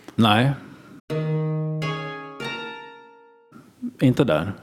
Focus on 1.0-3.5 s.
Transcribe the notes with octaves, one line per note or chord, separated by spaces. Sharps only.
D#3
C#4 G#4 C#5 G#5
A#4 A5 A#5